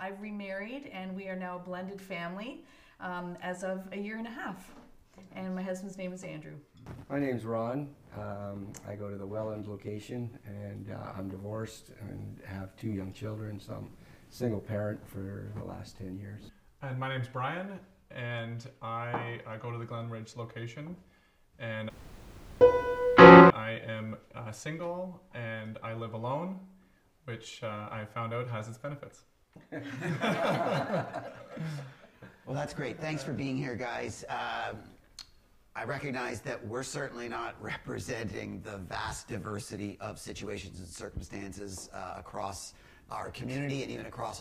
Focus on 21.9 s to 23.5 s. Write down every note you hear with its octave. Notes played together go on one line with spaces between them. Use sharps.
B4
F3 F#3 C#4 F#4 B4 C5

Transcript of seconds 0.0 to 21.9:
I've remarried and we are now a blended family um, as of a year and a half. And my husband's name is Andrew. My name's Ron. Um, I go to the Welland location, and uh, I'm divorced and have two young children. So I'm single parent for the last 10 years. And my name's Brian, and I, I go to the Glenridge location, and